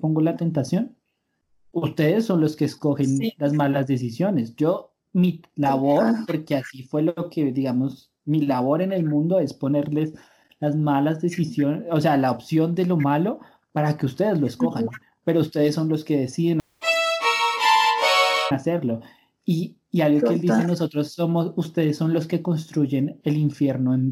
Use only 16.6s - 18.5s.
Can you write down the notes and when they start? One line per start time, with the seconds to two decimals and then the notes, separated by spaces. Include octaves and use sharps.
16.84 E5 E6
17.22 A#4 C#6 E6
17.60 A#4 A5 B5 C6
18.00 A#4 C#5 D#5 F#5 C#6 E6